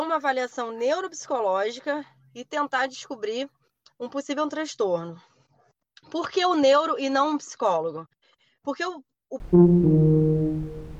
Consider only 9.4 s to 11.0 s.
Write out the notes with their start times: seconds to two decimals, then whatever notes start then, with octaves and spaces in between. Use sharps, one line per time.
9.53 F3
9.84 D#3